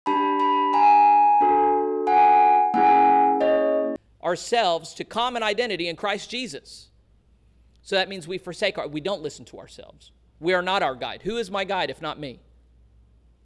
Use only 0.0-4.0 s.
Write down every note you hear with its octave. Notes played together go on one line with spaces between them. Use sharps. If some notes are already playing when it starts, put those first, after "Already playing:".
D4 G4 A5 B5
A5 B5
G#5 A#5
D4 F#4 A4
F#5 G#5
A#3 C#4 E4 G#4 F#5 G#5
C#5 D#5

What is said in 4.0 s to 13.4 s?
ourselves to common identity in Christ Jesus. So that means we forsake our, we don't listen to ourselves. We are not our guide. Who is my guide if not me?